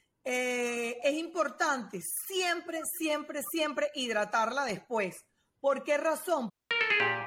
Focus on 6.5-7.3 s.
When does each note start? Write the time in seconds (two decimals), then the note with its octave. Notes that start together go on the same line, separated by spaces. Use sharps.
6.71 A#4
6.81 A4
6.90 G#4
7.00 A#2 G4